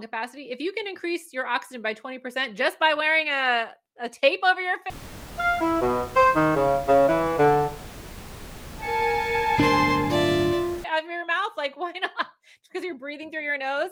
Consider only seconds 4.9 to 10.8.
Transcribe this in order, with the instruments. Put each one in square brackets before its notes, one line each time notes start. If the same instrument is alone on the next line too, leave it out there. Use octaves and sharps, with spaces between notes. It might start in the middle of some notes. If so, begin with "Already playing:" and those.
[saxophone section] F5
E4
B2
C5
D#3
C#3
C#3
E3
D3
[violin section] A#4 G#5 A5 [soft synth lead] C#7
[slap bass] D1 G1 D4 [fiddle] C5 C6 [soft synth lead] C7
[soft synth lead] F4 [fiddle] D5 E5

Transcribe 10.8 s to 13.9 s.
over your mouth, like why not? Because you're breathing through your nose.